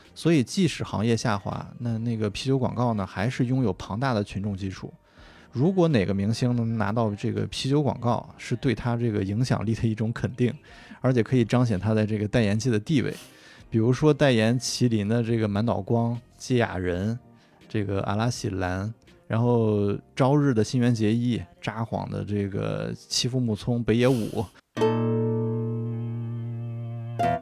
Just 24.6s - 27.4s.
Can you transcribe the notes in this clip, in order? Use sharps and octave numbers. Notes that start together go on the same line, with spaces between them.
A#2 D#4 A4
E2 F5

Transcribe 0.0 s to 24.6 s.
所以即使行业下滑，那那个啤酒广告呢，还是拥有庞大的群众基础。如果哪个明星能拿到这个啤酒广告，是对他这个影响力的一种肯定，而且可以彰显他在这个代言界的地位。比如说代言麒麟的这个满岛光、芥雅人，这个阿拉喜兰，然后朝日的新垣结衣，札幌的这个欺负木聪、北野武，